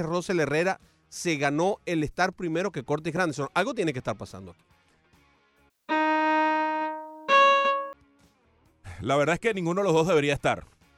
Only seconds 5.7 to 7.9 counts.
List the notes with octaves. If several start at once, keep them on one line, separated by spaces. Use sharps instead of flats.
D#4
C#5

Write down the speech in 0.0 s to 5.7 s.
Rosel Herrera se ganó el estar primero que Cortis Granderson. Algo tiene que estar pasando aquí.